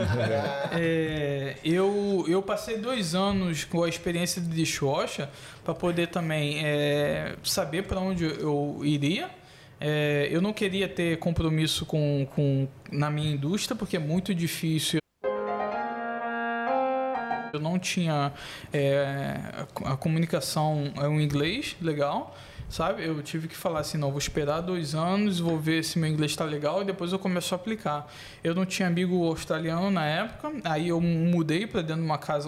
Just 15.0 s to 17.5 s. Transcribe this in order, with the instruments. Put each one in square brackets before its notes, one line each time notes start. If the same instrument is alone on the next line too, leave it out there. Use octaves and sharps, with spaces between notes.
[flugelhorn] G#3 [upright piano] G#4 C5
[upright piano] A#4 D5
D5 F5
D#5 G5
[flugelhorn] A#3 [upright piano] F5 G#5
[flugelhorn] A#3
[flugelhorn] C4 [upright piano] F5 G#5
[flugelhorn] A#3 [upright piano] G5 A#5
[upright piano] G5 A#5